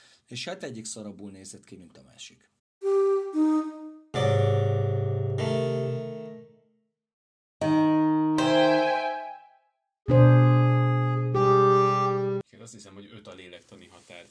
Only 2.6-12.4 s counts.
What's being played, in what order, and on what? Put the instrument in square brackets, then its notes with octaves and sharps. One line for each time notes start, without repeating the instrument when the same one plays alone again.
[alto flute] G4
D#4
[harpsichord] G#2 F#3 D5 [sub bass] C3
[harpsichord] D#3 A3
[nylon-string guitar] D#3 [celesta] D#5
[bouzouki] C5 [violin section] E5 G5 G#5
[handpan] B2 D4 C5 [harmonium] G#4
[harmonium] G3 [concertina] G4 [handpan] G#4